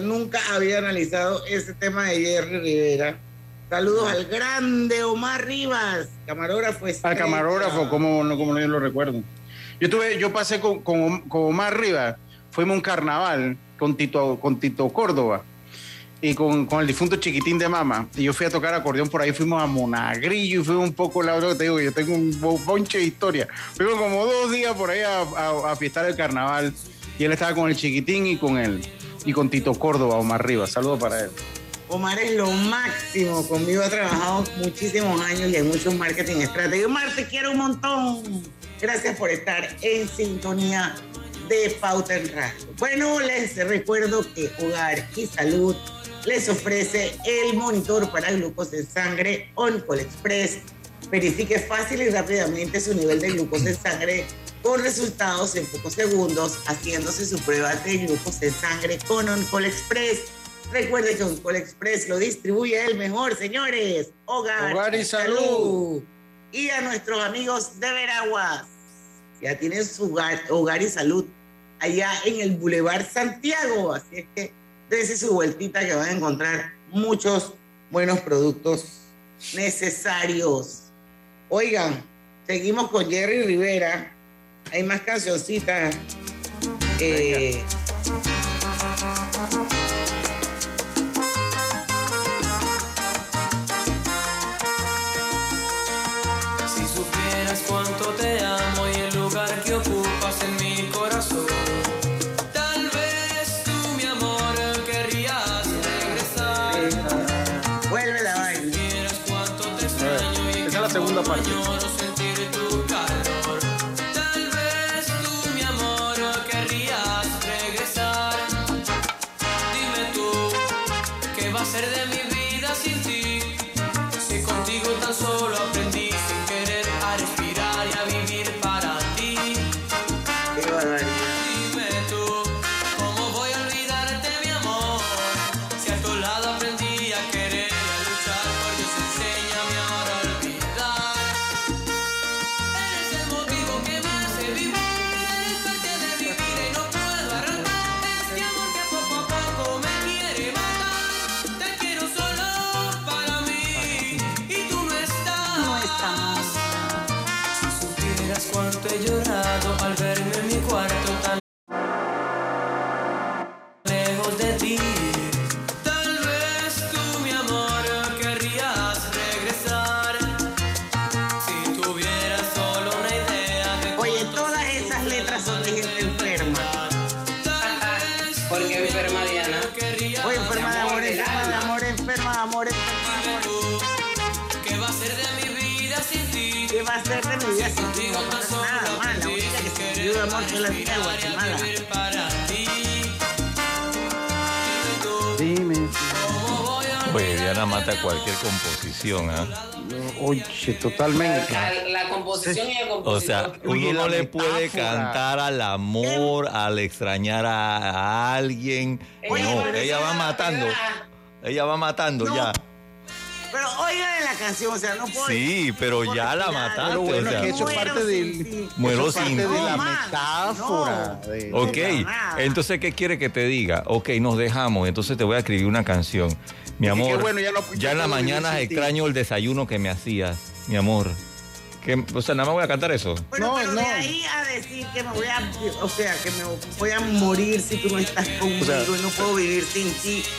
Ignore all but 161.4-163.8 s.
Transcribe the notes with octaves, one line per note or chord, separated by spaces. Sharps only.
C3 F#3 G#3 B3 D4 F4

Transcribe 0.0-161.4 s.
nunca había analizado ese tema de Jerry Rivera. Saludos al grande Omar Rivas, camarógrafo. Al estrella. camarógrafo, como no, como no yo lo recuerdo. Yo tuve, yo pasé con, con, con Omar Rivas, fuimos a un carnaval con Tito, con Tito Córdoba y con, con el difunto chiquitín de mama. Y yo fui a tocar acordeón por ahí, fuimos a Monagrillo y fuimos un poco, la que te digo, yo tengo un bo- bonche de historia. Fuimos como dos días por ahí a, a, a fiestar el carnaval y él estaba con el chiquitín y con él y con Tito Córdoba, Omar Rivas. Saludos para él. Omar es lo máximo. Conmigo ha trabajado muchísimos años y en muchos marketing estrategia. Omar, te quiero un montón. Gracias por estar en sintonía de Pauta en Radio. Bueno, les recuerdo que Hogar y Salud les ofrece el monitor para glucosa en sangre OnCall Express. Verifique fácil y rápidamente su nivel de glucosa en sangre con resultados en pocos segundos, haciéndose su prueba de glucosa en sangre con OnCall Express. Recuerde que OnCall Express lo distribuye el mejor, señores. Hogar, Hogar y salud. Y a nuestros amigos de Veraguas. Ya tienen su hogar, hogar y salud allá en el Boulevard Santiago. Así es que dése su vueltita que van a encontrar muchos buenos productos necesarios. Oigan, seguimos con Jerry Rivera. Hay más cancioncitas. Eh, tan